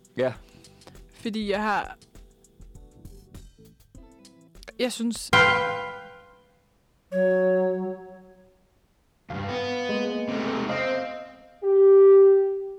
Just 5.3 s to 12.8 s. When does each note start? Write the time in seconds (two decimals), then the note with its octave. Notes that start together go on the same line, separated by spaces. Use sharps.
5.33 B4 F5 G5 C6
7.12 F#3 C#5
9.30 D2 G2 F5
9.49 B3
9.89 G#3 A#3
10.29 C3 A3
10.69 C4 C5 D#5 F5
11.64 G4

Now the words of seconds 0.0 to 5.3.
Ja, Fordi jeg har... Jeg synes...